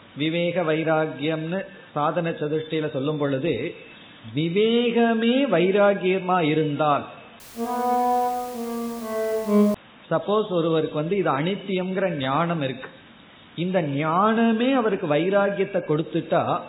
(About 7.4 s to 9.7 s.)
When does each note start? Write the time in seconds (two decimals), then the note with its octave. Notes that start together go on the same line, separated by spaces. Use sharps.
7.57 A#3
7.64 B3
8.54 A#3
8.99 A3
9.45 G#3